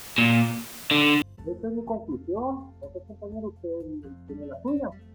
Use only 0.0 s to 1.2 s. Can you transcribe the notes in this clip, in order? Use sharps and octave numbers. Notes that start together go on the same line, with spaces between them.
A#2
D3